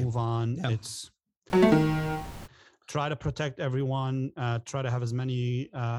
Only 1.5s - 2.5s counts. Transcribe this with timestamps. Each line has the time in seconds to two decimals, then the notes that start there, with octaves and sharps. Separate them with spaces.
1.53 F#3
1.62 A3
1.72 D#3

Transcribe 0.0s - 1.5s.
move on. Yeah. It's